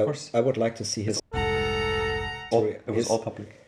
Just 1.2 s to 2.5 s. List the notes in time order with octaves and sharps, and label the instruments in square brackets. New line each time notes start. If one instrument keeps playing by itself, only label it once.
[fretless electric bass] F1 C2 G#2 [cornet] A4 [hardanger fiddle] F#5 A#5